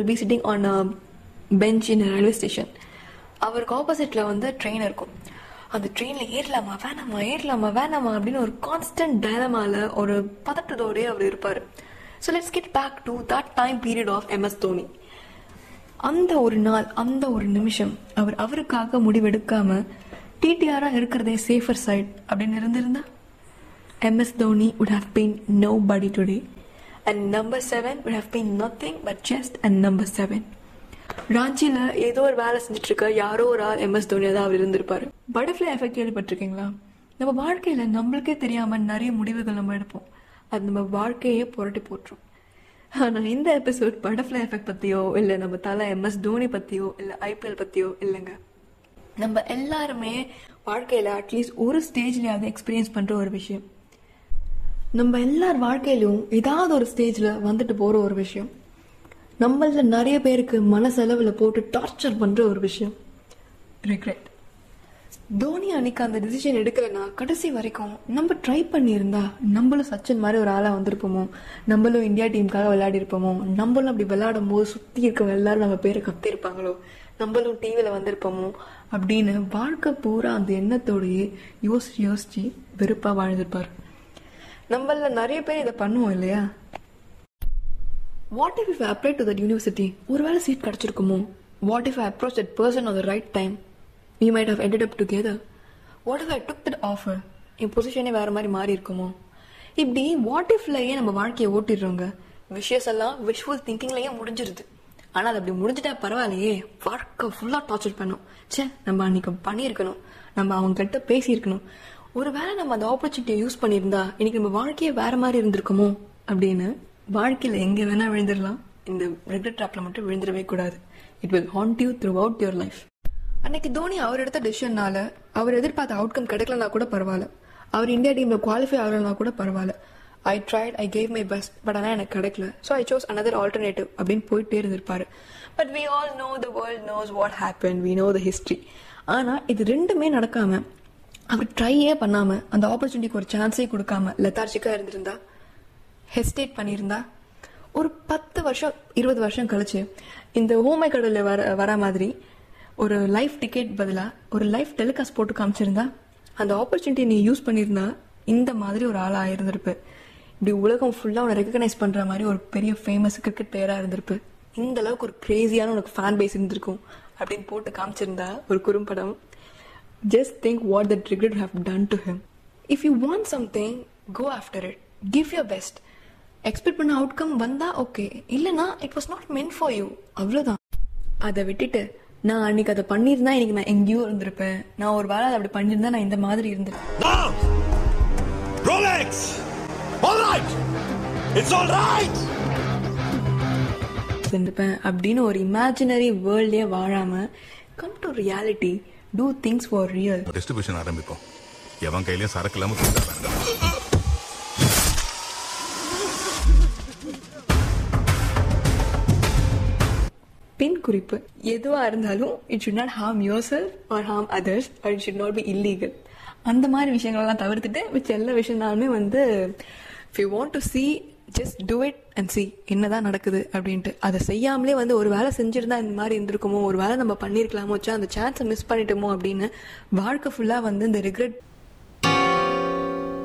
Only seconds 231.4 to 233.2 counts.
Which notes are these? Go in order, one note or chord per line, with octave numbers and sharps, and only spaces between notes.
F3 B3 C#4 G4